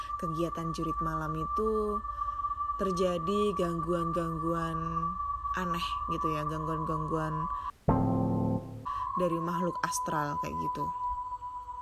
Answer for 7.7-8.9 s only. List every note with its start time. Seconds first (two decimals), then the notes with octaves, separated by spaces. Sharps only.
7.87 D1 A2 F3 C4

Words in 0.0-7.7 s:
kegiatan jurit malam itu terjadi gangguan-gangguan aneh gitu ya gangguan-gangguan